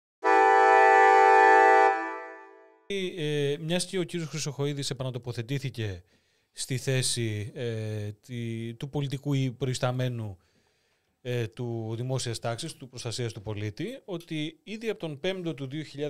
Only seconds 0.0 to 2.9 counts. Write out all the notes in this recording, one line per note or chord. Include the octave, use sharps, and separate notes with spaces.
E4 G4 A4 B4 E5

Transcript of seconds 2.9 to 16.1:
ε, μιας και ο κύριος Χρυσοχοίδης επανατοποθετήθηκε στη θέση ε, τη, του πολιτικού ή προϊσταμένου ε, του δημόσιας τάξης, του προστασίας του πολίτη, ότι ήδη από τον 5ο του